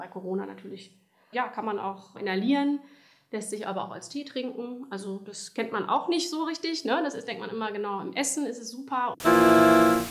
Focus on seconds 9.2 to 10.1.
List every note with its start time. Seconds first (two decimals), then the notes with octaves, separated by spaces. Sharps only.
9.26 A#2 E3 F3 E4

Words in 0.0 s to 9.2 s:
bei Corona natürlich. Ja, kann man auch inhalieren lässt sich aber auch als Tee trinken. Also das kennt man auch nicht so richtig. Ne? Das ist, denkt man immer genau, im Essen ist es super.